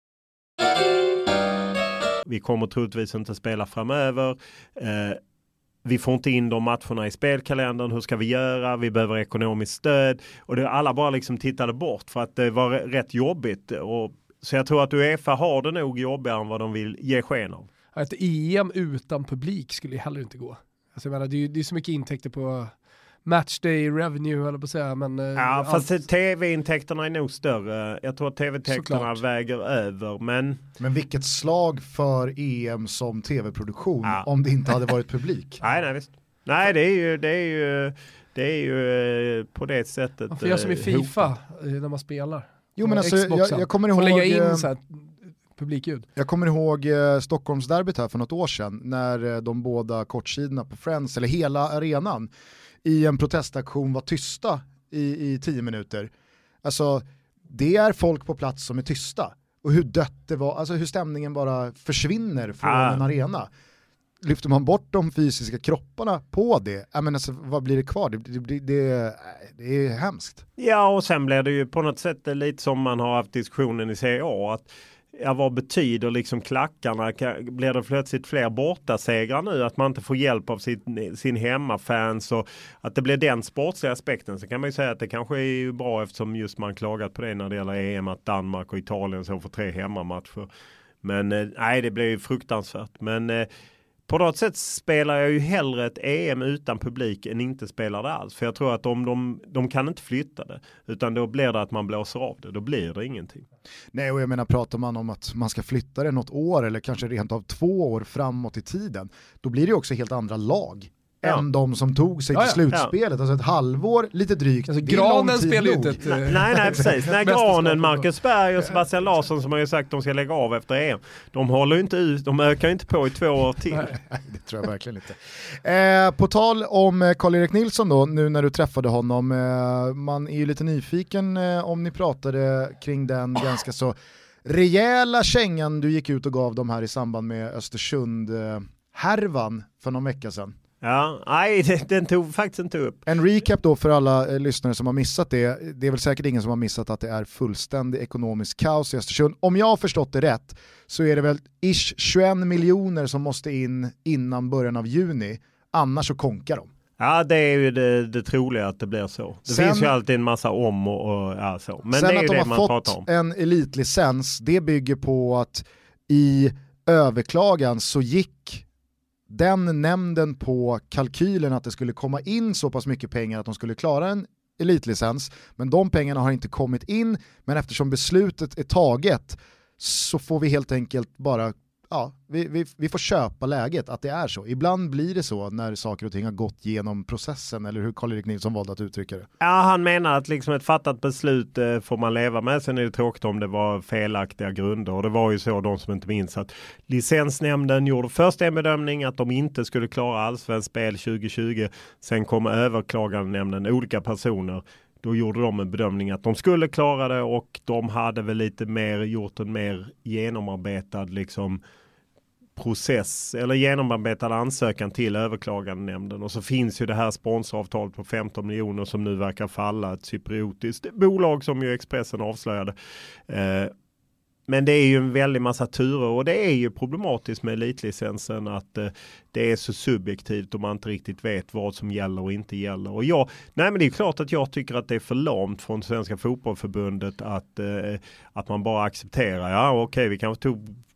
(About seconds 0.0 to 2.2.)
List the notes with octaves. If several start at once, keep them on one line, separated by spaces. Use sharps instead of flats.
E4 F4 A4 A#4 D5 F#5
F#4 G4 C5 D5 F5 C6
G2 C#4 D#4 F4 G5
C#5 D#5 E5
D4 A#4 E5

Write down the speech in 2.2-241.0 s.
Vi kommer troligtvis inte spela framöver. Eh, vi får inte in de matcherna i spelkalendern. Hur ska vi göra? Vi behöver ekonomiskt stöd. Och det, alla bara liksom tittade bort för att det var rätt jobbigt. Och, så jag tror att Uefa har det nog jobbigare än vad de vill ge sken av. Ett EM utan publik skulle heller inte gå. Alltså jag menar, det, är, det är så mycket intäkter på matchday revenue eller på att säga. Men, eh, ja, fast tv-intäkterna är nog större. Jag tror att tv-intäkterna väger över. Men... men vilket slag för EM som tv-produktion ja. om det inte hade varit publik. nej, nej, visst. Nej, det är ju, det är ju, det är ju eh, på det sättet. Man får göra som i eh, Fifa hopa. när man spelar. Jo men alltså, jag, jag, kommer ihåg... lägga in så här, publikljud. Jag kommer ihåg eh, Stockholmsderbyt här för något år sedan när de båda kortsidorna på Friends, eller hela arenan, i en protestaktion var tysta i, i tio minuter. Alltså, det är folk på plats som är tysta. Och hur dött det var, alltså hur stämningen bara försvinner från ah. en arena. Lyfter man bort de fysiska kropparna på det, ja, men alltså, vad blir det kvar? Det, det, det, det är hemskt. Ja, och sen blir det ju på något sätt lite som man har haft diskussionen i CA, att ja, vad betyder liksom klackarna? Blir det plötsligt fler bortasegrar nu? Att man inte får hjälp av sin, sin hemmafans och att det blir den sportsliga aspekten. Så kan man ju säga att det kanske är bra eftersom just man klagat på det när det gäller EM att Danmark och Italien så får tre hemmamatcher. Men eh, nej, det blir ju fruktansvärt. Men eh, på något sätt spelar jag ju hellre ett EM utan publik än inte spelar det alls. För jag tror att om de, de kan inte flytta det. Utan då blir det att man blåser av det. Då blir det ingenting. Nej, och jag menar pratar man om att man ska flytta det något år eller kanske rent av två år framåt i tiden. Då blir det också helt andra lag ja. än de som tog sig till ja, slutspelet. Ja. Alltså ett halvår, lite drygt. Alltså, granen spelar ju inte ett... Nej, nej, precis. Nej, granen, Marcus Berg och Sebastian Larsson som har ju sagt att de ska lägga av efter EM. De håller inte ut, de ökar inte på i två år till. Nej, det tror jag verkligen inte. Eh, på tal om eh, Karl-Erik Nilsson då, nu när du träffade honom. Eh, man är ju lite nyfiken eh, om ni pratade kring den ganska så rejäla kängan du gick ut och gav dem här i samband med Östersund eh, härvan för någon vecka sedan. Ja, nej den tog faktiskt inte upp. En recap då för alla eh, lyssnare som har missat det. Det är väl säkert ingen som har missat att det är fullständig ekonomisk kaos i Östersund. Om jag har förstått det rätt så är det väl ish 21 miljoner som måste in innan början av juni. Annars så konkar de. Ja det är ju det, det troliga att det blir så. Det sen, finns ju alltid en massa om och, och ja, så. Men sen det är att de det pratar om. en elitlicens, det bygger på att i överklagan så gick den nämnden på kalkylen att det skulle komma in så pass mycket pengar att de skulle klara en elitlicens, men de pengarna har inte kommit in, men eftersom beslutet är taget så får vi helt enkelt bara ja, vi, vi, vi, får köpa läget, att det är så. Ibland blir det så när saker och ting har gått genom processen, eller hur Karl-Erik Nilsson valde att uttrycka det. Ja, han menar att liksom ett fattat beslut eh, får man leva med. Sen är det tråkigt om det var felaktiga grunder. Och det var ju så, de som inte minns, att licensnämnden gjorde först en bedömning att de inte skulle klara allsvenskt spel 2020. Sen kom överklagandenämnden, olika personer, då gjorde de en bedömning att de skulle klara det och de hade väl lite mer gjort en mer genomarbetad liksom process eller genomarbetad ansökan till överklagandenämnden. Och så finns ju det här sponsoravtalet på 15 miljoner som nu verkar falla. Ett cypriotiskt bolag som ju Expressen avslöjade. Eh, men det är ju en väldig massa turer och det är ju problematiskt med elitlicensen att eh, det är så subjektivt och man inte riktigt vet vad som gäller och inte gäller. Och jag, nej men det är klart att jag tycker att det är för lamt från Svenska Fotbollförbundet att, eh, att man bara accepterar, ja okej okay, vi kanske tog